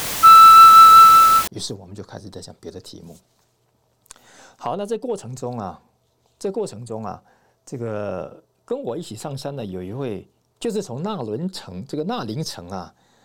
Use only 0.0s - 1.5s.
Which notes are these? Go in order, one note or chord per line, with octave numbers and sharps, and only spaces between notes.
E6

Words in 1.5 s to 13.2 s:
于是我们就开始在讲别的题目。好，那在过程中啊，在过程中啊，这个跟我一起上山的有一位。就是从纳伦城这个纳林城啊，